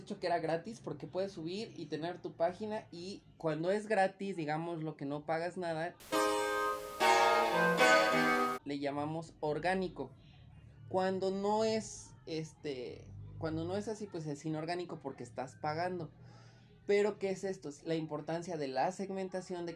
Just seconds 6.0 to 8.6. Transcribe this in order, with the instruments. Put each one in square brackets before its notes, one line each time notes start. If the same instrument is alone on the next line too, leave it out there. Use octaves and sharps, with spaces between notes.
[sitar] D#4 D5 [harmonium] G#4 C5
[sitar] A2 F#4 [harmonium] A#4 D#5 G#5
[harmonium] F3 B4 C5
[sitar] G#2 B3 B4 [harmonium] C#5 D#5
[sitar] D#3 [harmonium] B3 G4